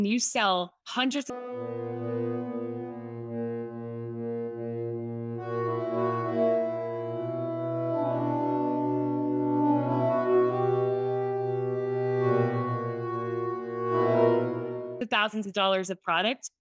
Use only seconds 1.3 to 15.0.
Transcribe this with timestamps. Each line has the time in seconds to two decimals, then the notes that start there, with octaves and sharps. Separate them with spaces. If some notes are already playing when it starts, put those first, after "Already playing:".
Already playing: B3
1.52 A#2
1.95 A#2
2.37 A#2
2.80 A#2
3.23 A#2
3.65 A#2
4.08 A#2
4.51 A#2
4.93 A#2
5.37 A#2 F#4
5.65 E4
5.80 A#2
5.94 F#4
6.23 A#2 E4
6.65 A#2
7.07 B2
7.50 B2
7.93 B2 D4
8.00 C#4
8.07 D4
8.35 B2
8.79 B2
9.21 B2
9.63 B2 C#4
9.86 E4
10.07 B2 F#4
10.28 F#4
10.50 B2 G4
10.92 B2
11.35 B2
11.78 B2
12.20 A#2 F#4
12.63 A#2
13.05 A#2
13.49 A#2
13.91 B2 E4
14.13 A#4
14.35 B2